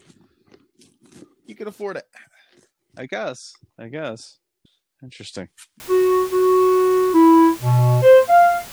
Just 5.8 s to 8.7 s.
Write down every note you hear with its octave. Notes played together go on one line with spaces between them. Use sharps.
F#4
F#4
E4
B2
C5
F5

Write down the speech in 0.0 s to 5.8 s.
You can afford it. I guess. I guess. Interesting.